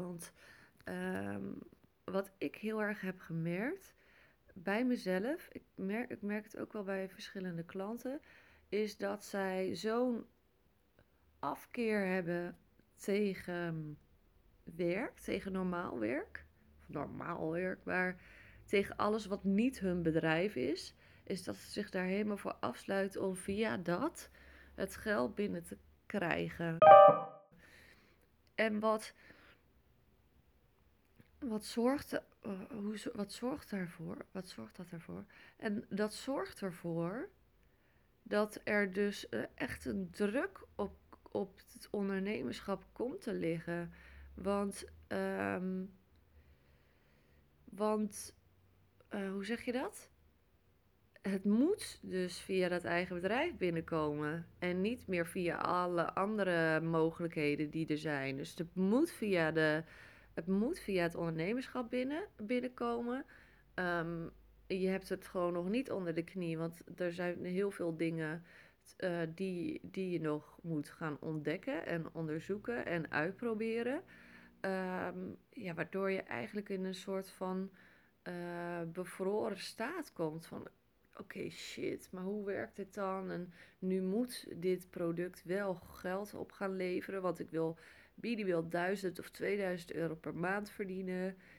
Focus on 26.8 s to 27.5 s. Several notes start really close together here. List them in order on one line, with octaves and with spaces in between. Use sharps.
D#5 G5 D5